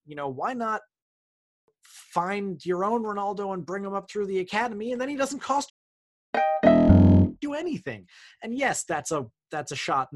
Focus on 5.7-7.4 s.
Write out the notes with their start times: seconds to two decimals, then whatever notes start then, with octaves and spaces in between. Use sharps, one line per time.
6.34 D#5 G5
6.63 E1 D#5 E5
6.89 F#2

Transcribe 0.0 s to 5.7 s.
you know why not find your own Ronaldo and bring him up through the academy, and then he doesn't cost